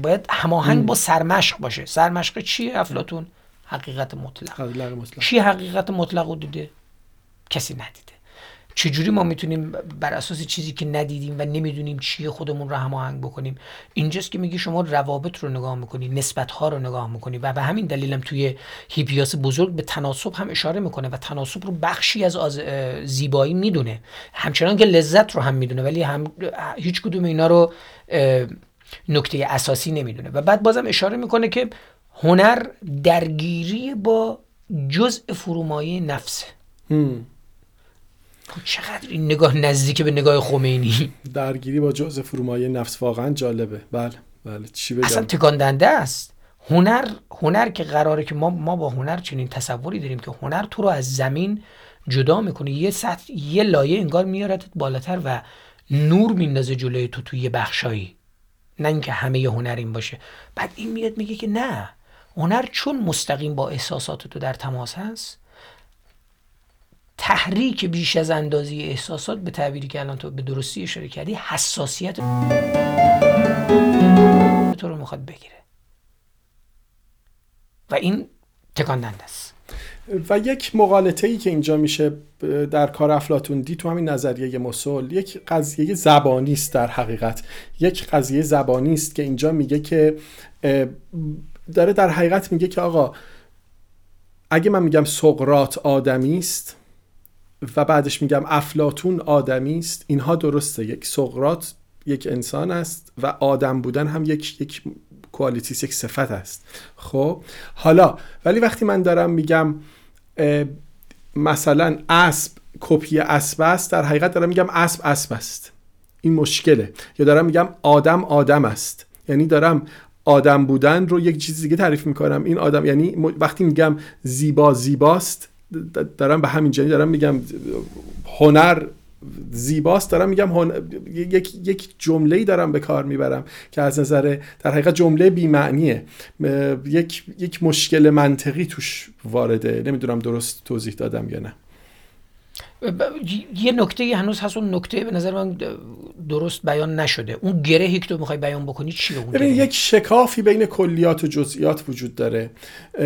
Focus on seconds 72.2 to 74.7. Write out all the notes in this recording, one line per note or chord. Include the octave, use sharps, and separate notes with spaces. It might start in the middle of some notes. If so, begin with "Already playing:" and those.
Already playing: B2
D4
D5
D3 D5
F5
D3
D5
A3
A4
B3 G#4
F#4
F#3
G#4
D4
A4